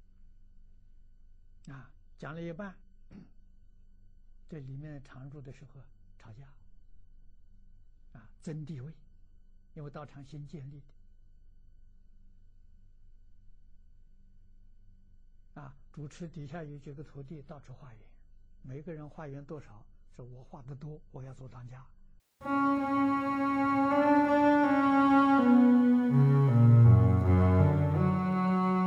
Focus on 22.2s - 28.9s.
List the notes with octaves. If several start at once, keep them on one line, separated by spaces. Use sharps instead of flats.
C#4
C#4
D4
D4
C#4
B3
C#3
A#2
F#2
F#2
D3
F#3